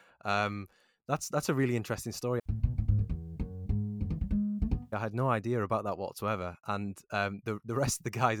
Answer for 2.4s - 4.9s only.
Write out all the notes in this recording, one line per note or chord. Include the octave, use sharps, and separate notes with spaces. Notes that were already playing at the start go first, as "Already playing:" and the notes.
A2
B2
A2
G#2
F#2
E2
F#2
G#2
F#2
E3
F#3
G#3
A3
B3